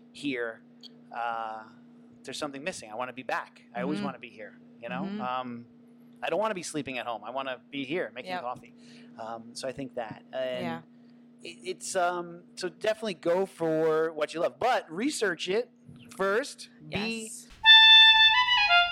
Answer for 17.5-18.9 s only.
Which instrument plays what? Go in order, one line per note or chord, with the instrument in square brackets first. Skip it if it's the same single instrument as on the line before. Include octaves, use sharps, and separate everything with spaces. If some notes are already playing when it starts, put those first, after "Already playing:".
[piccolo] A5
B5
B5
G#5
F5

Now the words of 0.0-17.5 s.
here, uh, there's something missing. I want to be back. I always Mhm. want to be here. You know, Mhm. um, I don't want to be sleeping at home. I want to be here making Yep. coffee. Um, so I think that. And Yeah. it, it's um, so definitely go for what you love, but research it first. Be